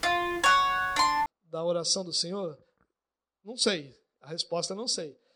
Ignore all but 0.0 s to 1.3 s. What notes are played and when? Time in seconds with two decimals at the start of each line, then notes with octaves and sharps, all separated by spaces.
0.03 F4
0.44 C#5 F#5
0.96 D4 C6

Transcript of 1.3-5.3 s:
da oração do Senhor? Não sei. A resposta não sei.